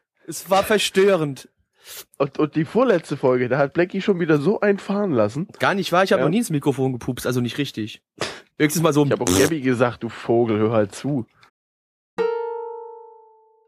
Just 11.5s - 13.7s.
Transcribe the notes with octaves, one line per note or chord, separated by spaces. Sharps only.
A4 A#4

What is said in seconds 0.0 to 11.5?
Es war verstörend. Und, und die vorletzte Folge, da hat Blackie schon wieder so einen fahren lassen. Gar nicht wahr, ich habe Ja. noch nie ins Mikrofon gepupst, also nicht richtig. Höchstens mal so. Ich habe auch Gabby gesagt, du Vogel, hör halt zu.